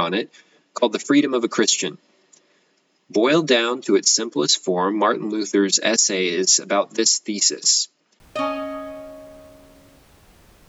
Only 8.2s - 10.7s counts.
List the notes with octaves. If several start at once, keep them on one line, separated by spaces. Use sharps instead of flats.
C#4 D#5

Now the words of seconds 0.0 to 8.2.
on it, called The Freedom of a Christian. Boiled down to its simplest form, Martin Luther's essay is about this thesis.